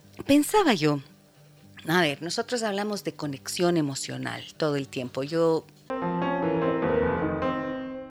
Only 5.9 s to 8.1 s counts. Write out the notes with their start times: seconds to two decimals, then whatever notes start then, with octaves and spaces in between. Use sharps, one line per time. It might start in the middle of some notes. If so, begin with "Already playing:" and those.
Already playing: C4 A#4
6.02 F3
6.22 C#4
6.42 E3 A#4
6.55 A#4
6.62 C4
6.68 C5
6.82 D#2 B4
6.89 A#4
6.97 F1 B4
7.22 D#3
7.42 C4